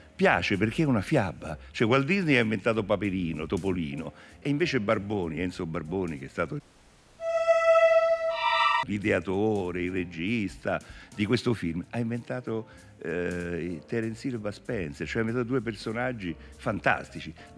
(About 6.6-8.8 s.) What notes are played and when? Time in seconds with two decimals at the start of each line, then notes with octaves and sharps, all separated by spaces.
7.18 E5
8.28 A#5 B5 D6 E6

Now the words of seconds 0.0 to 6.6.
Piace perché è una fiaba. Cioè Walt Disney ha inventato Paperino, Topolino e invece Barboni, Enzo Barboni, che è stato